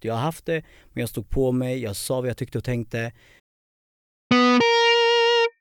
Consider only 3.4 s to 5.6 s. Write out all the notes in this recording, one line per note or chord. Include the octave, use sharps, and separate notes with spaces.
B3
A#4